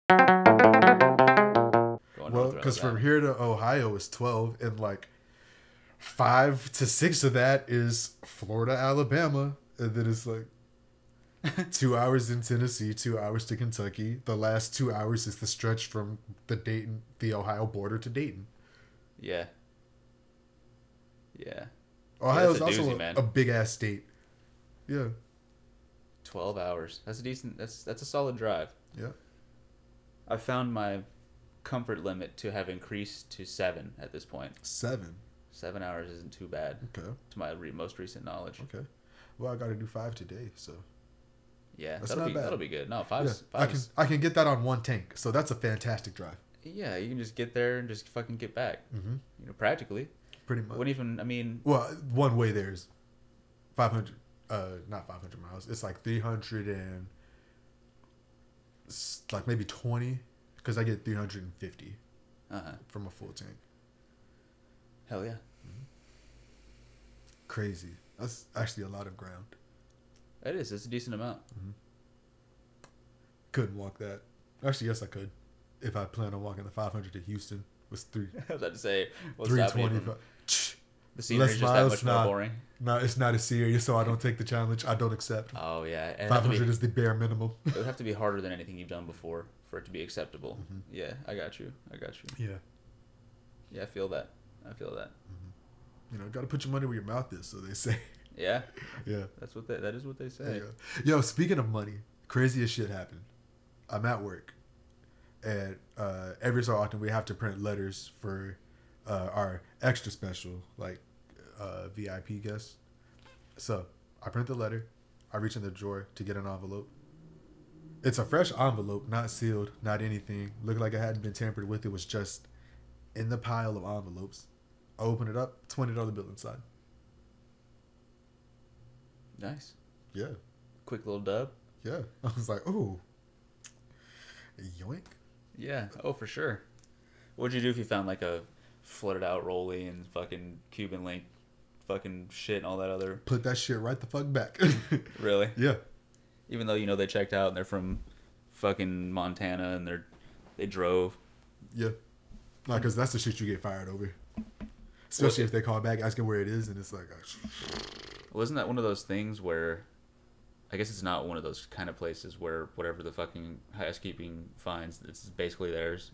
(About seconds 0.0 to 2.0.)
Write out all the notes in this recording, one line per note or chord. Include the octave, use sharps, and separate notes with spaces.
F#3
C4
F#3
A2 A#3
B3
A2
C4
F#3
B3
C3 C4
C3
C4
G#3
A#2
A#2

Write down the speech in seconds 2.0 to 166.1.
Going Well, because from here to Ohio is 12, and like five to six of that is Florida, Alabama. And then it's like two hours in Tennessee, two hours to Kentucky. The last two hours is the stretch from the Dayton, the Ohio border to Dayton. Yeah. Yeah. Ohio is a also doozy, a, a big ass state. Yeah. Twelve hours. That's a decent that's that's a solid drive. Yeah. I found my comfort limit to have increased to seven at this point. Seven. Seven hours isn't too bad Okay. to my re- most recent knowledge. Okay. Well, I got to do five today, so Yeah, That's that'll not be bad. that'll be good. No, yeah, five's I can I can get that on one tank. So that's a fantastic drive. yeah. You can just get there and just fucking get back. Mm-hmm. You know, practically. Pretty much. Wouldn't even. I mean, Well, one way there is 500, uh, not 500 miles. It's like 300 and, like maybe 20, because I get 350 uh huh. from a full tank. Hell yeah. Crazy. That's actually a lot of ground. It is. It's a decent amount. Couldn't walk that. Actually, yes, I could. If I plan on walking the 500 to Houston, was three. I was about to say, what's that 325. The scenery's Less just that miles, much more boring. No, it's not as serious, so I don't take the challenge. I don't accept. Oh yeah, and it'd have to 500 be- is the bare minimum. it would have to be harder than anything you've done before for it to be acceptable. Mhm. Yeah, I got you. I got you. Yeah. Yeah, I feel that. I feel that. You know, got to put your money where your mouth is, so they say. Yeah, yeah. that's what they, that is what they say. Yo, speaking of money, craziest shit happened. I'm at work, and uh, every so often we have to print letters for uh, our extra special, like uh, VIP guests. So I print the letter. I reach in the drawer to get an envelope. It's a fresh envelope, not sealed, not anything. Looked like it hadn't been tampered with. It was just in the pile of envelopes. I open it up, twenty dollar bill inside. Nice. Yeah, Quick little dub. yeah. I was like, ooh, yoink. Yeah. Oh, for sure. What'd you do if you found like a flooded out rolly and fucking Cuban link, fucking shit and all that other? Put that shit right the fuck back. Really? yeah. Even though you know they checked out and they're from fucking Montana and they're they drove. Yeah. No, because that's the shit you get fired over. Especially if they call back asking where it is, and it's like, oh, Well, isn't that one of those things where? I guess it's not one of those kind of places where whatever the fucking housekeeping finds, it's basically theirs.